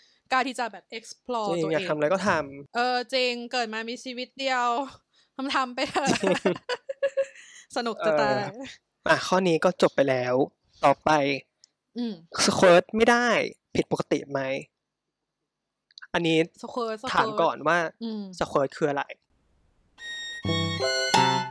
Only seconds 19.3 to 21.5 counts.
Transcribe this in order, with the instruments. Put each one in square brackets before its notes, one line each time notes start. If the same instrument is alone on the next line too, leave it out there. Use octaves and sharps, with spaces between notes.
[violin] A#6
[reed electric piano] G2 E3 [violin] C#6 A#6
[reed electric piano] G4 C5 E5 [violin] F#6 C7
[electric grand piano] C3 A#5 [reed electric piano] F#3 [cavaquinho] A5